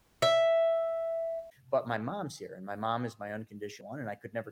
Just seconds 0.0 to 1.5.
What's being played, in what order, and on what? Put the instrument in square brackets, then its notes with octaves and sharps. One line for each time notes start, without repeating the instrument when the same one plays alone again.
[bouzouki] E5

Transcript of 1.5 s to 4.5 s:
But my mom's here, and my mom is my unconditional one, and I could never